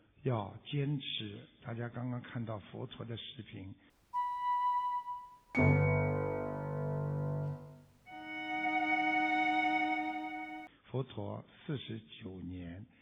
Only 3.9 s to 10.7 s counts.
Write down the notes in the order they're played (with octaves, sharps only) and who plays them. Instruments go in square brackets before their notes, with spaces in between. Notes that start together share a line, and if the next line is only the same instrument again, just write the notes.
[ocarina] B5
[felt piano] G1 B3 C#7
[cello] D#4 F#5